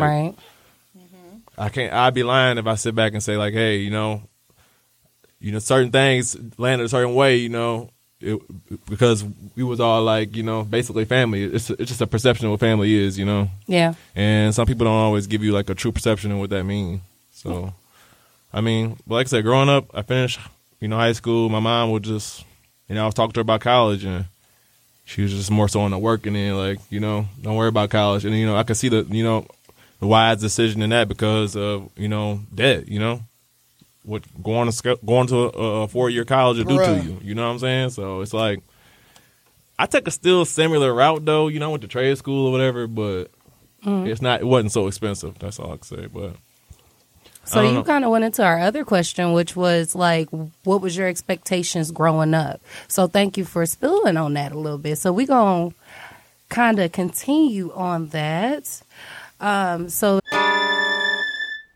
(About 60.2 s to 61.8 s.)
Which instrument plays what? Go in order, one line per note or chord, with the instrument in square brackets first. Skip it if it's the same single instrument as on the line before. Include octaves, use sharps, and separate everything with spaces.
[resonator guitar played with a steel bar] G3 G#3 D4 [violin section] A6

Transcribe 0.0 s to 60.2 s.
right. I can't. I'd be lying if I sit back and say like, "Hey, you know, you know, certain things landed a certain way." You know, it, because we was all like, you know, basically family. It's it's just a perception of what family is. You know, Yeah. and some people don't always give you like a true perception of what that means. So, I mean, but like I said, growing up, I finished, you know, high school. My mom would just, you know, I was talking to her about college, and she was just more so on the working end, like, you know, don't worry about college. And you know, I could see the, you know, the wise decision in that because of, you know, debt. You know, what going to going to a, a four year college will do to you. You know what I'm saying? So it's like. I took a still similar route though, you know, I went to trade school or whatever, but mm-hmm. it's not it wasn't so expensive. That's all I can say. But So you kind of went into our other question, which was like, what was your expectations growing up? So thank you for spilling on that a little bit. So we gonna kind of continue on that. Um, so